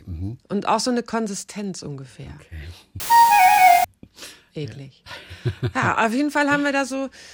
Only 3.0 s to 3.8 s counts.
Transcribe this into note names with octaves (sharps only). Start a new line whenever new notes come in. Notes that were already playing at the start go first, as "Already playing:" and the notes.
A#5
G#5
F#5
G#5
F#5
F5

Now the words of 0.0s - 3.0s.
Mhm. Und auch so eine Konsistenz ungefähr.